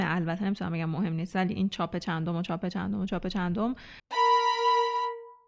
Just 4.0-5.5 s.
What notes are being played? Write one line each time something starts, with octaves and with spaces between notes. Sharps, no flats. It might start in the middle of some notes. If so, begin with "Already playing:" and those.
A#4 B5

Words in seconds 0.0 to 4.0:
البته نمی‌تونم بگم مهم نیست ولی این چاپ چندم و چاپ چندم و چاپ چندم